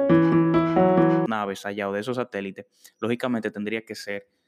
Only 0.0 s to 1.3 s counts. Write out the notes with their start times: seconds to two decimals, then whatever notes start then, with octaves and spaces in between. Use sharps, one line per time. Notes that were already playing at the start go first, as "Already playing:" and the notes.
Already playing: C#4
0.09 E3
0.32 E3
0.54 E4
0.76 F#3
0.97 E3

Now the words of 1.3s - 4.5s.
naves allá o de esos satélites, lógicamente tendría que ser